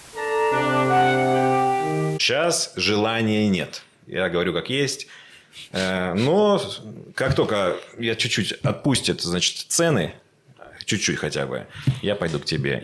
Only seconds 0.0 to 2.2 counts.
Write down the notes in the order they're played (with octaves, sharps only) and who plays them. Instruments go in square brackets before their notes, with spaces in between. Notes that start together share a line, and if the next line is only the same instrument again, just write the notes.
[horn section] D4 A5 A#5 [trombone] A4
[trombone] C3 [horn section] D4
[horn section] F#5
G4
[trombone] D#3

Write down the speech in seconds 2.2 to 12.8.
Сейчас желания нет. Я говорю как есть. Э, но как только я чуть-чуть отпустит, значит, цены, чуть-чуть хотя бы, я пойду к тебе.